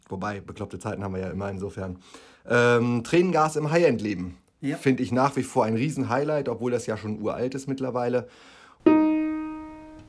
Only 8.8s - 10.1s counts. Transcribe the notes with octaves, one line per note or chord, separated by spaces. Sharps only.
D#4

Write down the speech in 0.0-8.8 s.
Wobei, bekloppte Zeiten haben wir ja immer insofern. Ähm, Tränengas im High-End-Leben. Ja. Finde ich nach wie vor ein Riesen-Highlight, obwohl das ja schon uralt ist mittlerweile.